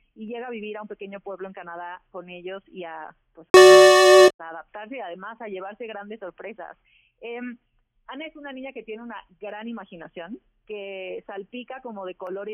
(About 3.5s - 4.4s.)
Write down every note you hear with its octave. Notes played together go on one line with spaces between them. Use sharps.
F#4 D5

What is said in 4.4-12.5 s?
a adaptarse y además a llevarse grandes sorpresas. Eh, Ana es una niña que tiene una gran imaginación, que salpica como de color y